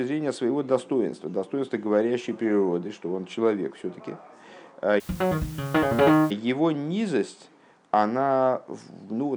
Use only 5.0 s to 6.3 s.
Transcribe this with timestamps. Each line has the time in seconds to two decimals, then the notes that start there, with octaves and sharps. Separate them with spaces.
5.09 F3
5.20 F#3
5.31 D#3
5.41 D#3
5.58 C#3
5.74 D#3
5.82 C#3
5.91 A#2
5.99 C#3
6.07 D#3